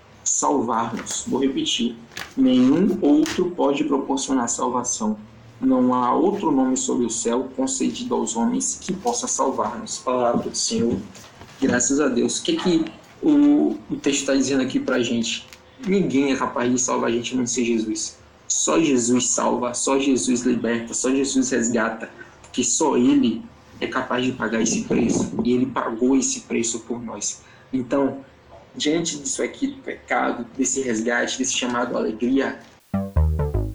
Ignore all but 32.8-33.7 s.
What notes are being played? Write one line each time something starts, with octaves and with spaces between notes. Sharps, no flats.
G2
D#2
D2
G#1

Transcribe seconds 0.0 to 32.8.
salvar-nos. Vou repetir: nenhum outro pode proporcionar salvação. Não há outro nome sob o céu concedido aos homens que possa salvar-nos. Palavra do Senhor. Graças a Deus. O que, que o, o texto está dizendo aqui para a gente? Ninguém é capaz de salvar a gente a não ser Jesus. Só Jesus salva, só Jesus liberta, só Jesus resgata que só Ele é capaz de pagar esse preço e Ele pagou esse preço por nós. Então, diante disso aqui, do pecado, desse resgate, desse chamado alegria,